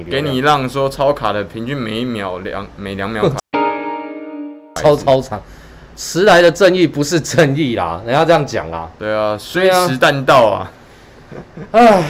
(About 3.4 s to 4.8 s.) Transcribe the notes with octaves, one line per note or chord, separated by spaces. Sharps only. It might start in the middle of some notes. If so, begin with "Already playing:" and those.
D4 D#4 G#4 A#4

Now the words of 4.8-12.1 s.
超超长，迟来的正义不是正义啦，人家这样讲啦。对啊，虽迟但到啊。哎，